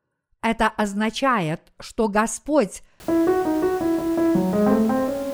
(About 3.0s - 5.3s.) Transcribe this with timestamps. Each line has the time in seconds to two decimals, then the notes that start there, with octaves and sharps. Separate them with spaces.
3.08 E4
3.27 F#4
3.45 D#4
3.62 F#4
3.81 E4
3.98 E4
4.17 E4
4.35 F#3
4.53 G#3
4.66 C4
4.71 A3
4.89 C4
5.08 C#4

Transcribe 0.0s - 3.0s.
Это означает, что Господь